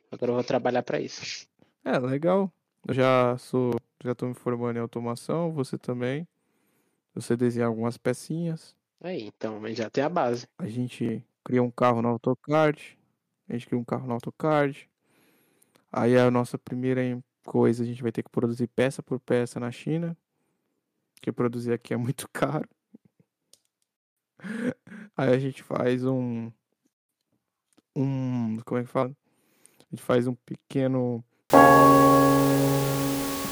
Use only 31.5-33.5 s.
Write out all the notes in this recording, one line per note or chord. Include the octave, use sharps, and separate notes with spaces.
D#2 C#3 C#4 C#5